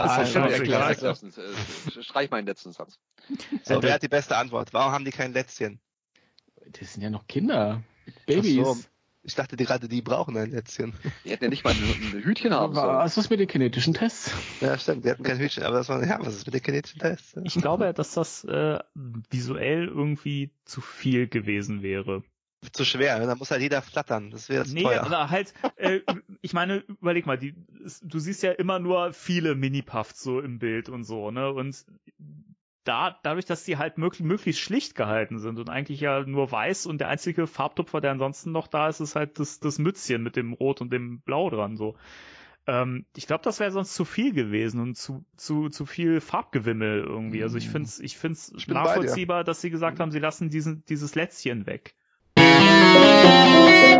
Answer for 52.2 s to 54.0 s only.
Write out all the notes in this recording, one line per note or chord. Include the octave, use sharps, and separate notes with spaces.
C#3 E3
G3
E4
F#3
C#4
G#3
F3 C4
C4
E4
F#4
C4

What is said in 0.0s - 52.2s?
das Das ist stimmt. schon Erklär, egal. erklär, erklär, äh, Streich meinen letzten Satz. So, wer hat die beste Antwort? Warum haben die kein Lätzchen? Das sind ja noch Kinder. Babys. Ach so. Ich dachte die gerade, die brauchen ein Lätzchen. Die hätten ja nicht mal ein, ein Hütchen haben sollen. Was ist mit den kinetischen Tests? Ja, stimmt, die hatten kein Hütchen, aber das war, ja, was ist mit den kinetischen Tests? Ich glaube, dass das äh, visuell irgendwie zu viel gewesen wäre. Zu schwer, ne? da muss halt jeder flattern, das wäre zu Nee, teuer. aber halt, äh, ich meine, überleg mal, die, du siehst ja immer nur viele Mini-Puffs so im Bild und so, ne? Und da, dadurch, dass die halt möglich, möglichst schlicht gehalten sind und eigentlich ja nur weiß und der einzige Farbtupfer, der ansonsten noch da ist, ist halt das, das Mützchen mit dem Rot und dem Blau dran, so. Ähm, ich glaube, das wäre sonst zu viel gewesen und zu, zu, zu viel Farbgewimmel irgendwie. Also ich find's, ich find's Ich nachvollziehbar, dass sie gesagt haben, sie lassen diesen, dieses Lätzchen weg.